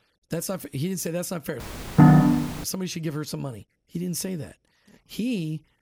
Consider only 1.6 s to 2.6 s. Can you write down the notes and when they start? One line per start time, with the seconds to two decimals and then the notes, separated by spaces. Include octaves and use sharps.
1.98 D#3 F#3 B3 D4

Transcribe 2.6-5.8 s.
Somebody should give her some money. He didn't say that. He